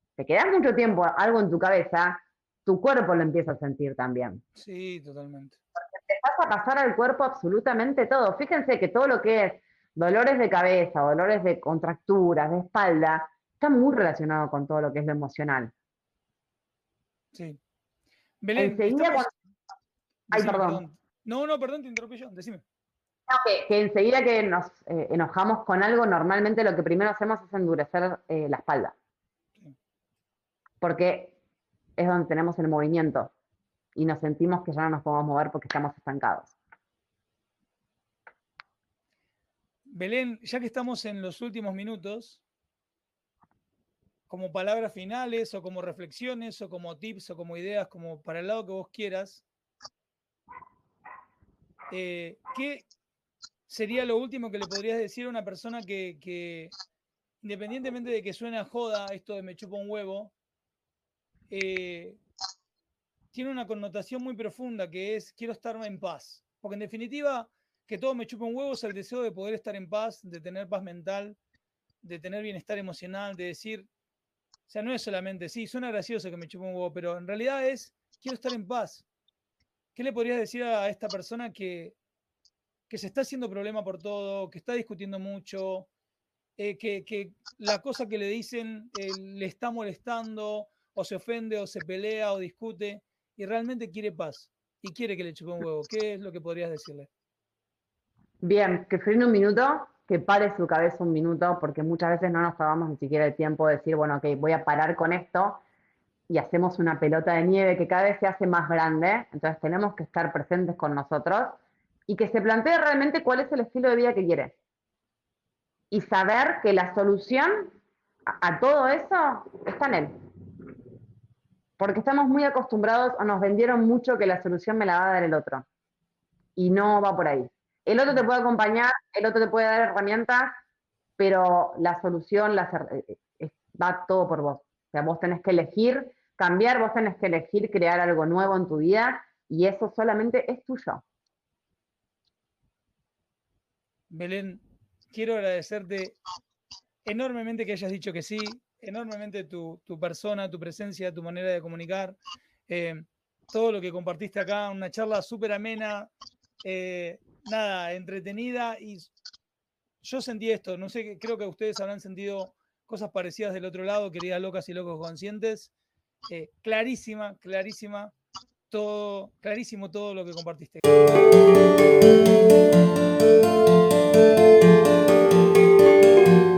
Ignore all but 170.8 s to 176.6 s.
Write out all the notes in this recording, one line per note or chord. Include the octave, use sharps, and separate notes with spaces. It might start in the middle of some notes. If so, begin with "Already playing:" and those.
D3 G#4
A3
G4 A4
F#3
G#4
D4
D3 G4
A3
F#3
D4
F3
D4
A3
F4
F3
D4
A3
F4
F3 G#4
D4
A#3 G4 A4
F3
F3 G4 A4
D4
G4
A#3
F#4
F3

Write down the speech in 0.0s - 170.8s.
te quedas mucho tiempo algo en tu cabeza, tu cuerpo lo empieza a sentir también. Sí, totalmente. Porque te pasa a pasar al cuerpo absolutamente todo. Fíjense que todo lo que es dolores de cabeza, dolores de contracturas, de espalda, está muy relacionado con todo lo que es lo emocional. Sí. Belén, enseguida Ay, perdón. No, no, perdón, te interrumpí yo, decime. que, enseguida que nos eh, enojamos con algo, normalmente lo que primero hacemos es endurecer eh, la espalda. Porque es donde tenemos el movimiento y nos sentimos que ya no nos podemos mover porque estamos estancados. Belén, ya que estamos en los últimos minutos, como palabras finales o como reflexiones o como tips o como ideas, como para el lado que vos quieras, eh, ¿qué sería lo último que le podrías decir a una persona que, independientemente de que suene a joda esto de me chupa un huevo, eh, tiene una connotación muy profunda que es quiero estar en paz? Porque en definitiva, que todo me chupa un huevo es el deseo de poder estar en paz, de tener paz mental, de tener bienestar emocional, de decir, o sea, no es solamente, sí, suena gracioso que me chupe un huevo, pero en realidad es, quiero estar en paz. ¿Qué le podrías decir a esta persona que, que se está haciendo problema por todo, que está discutiendo mucho, eh, que, la cosa que le dicen eh, le está molestando, o se ofende, o se pelea, o discute, y realmente quiere paz, y quiere que le chupe un huevo? ¿Qué es lo que podrías decirle? Bien, que frene un minuto, que pare su cabeza un minuto, porque muchas veces no nos tomamos ni siquiera el tiempo de decir, bueno, ok, voy a parar con esto y hacemos una pelota de nieve que cada vez se hace más grande, entonces tenemos que estar presentes con nosotros y que se plantee realmente cuál es el estilo de vida que quiere. Y saber que la solución a, todo eso está en él. Porque estamos muy acostumbrados o nos vendieron mucho que la solución me la va a dar el otro. Y no va por ahí. El otro te puede acompañar, el otro te puede dar herramientas, pero la solución la, eh, eh, va todo por vos. O sea, vos tenés que elegir cambiar, vos tenés que elegir crear algo nuevo en tu vida y eso solamente es tuyo. Belén, quiero agradecerte enormemente que hayas dicho que sí, enormemente tu, persona, tu presencia, tu manera de comunicar, eh, todo lo que compartiste acá, una charla súper amena, nada, entretenida y yo sentí esto, no sé, creo que ustedes habrán sentido cosas parecidas del otro lado, queridas locas y locos conscientes. Eh, clarísima, clarísima, todo, clarísimo todo lo que compartiste.